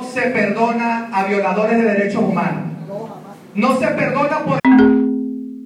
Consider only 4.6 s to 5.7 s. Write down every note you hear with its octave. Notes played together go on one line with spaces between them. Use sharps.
C4
A3
G#4